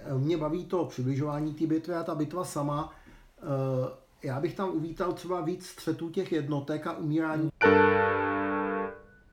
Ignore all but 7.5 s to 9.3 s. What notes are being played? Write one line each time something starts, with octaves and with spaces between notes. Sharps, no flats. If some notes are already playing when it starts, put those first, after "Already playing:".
G2 A4 A#4 A5 F#6 D7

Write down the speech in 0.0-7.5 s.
mě baví to přibližování té bitvy a ta bitva sama, eh, já bych tam uvítal třeba víc střetů těch jednotek a umírání hmm.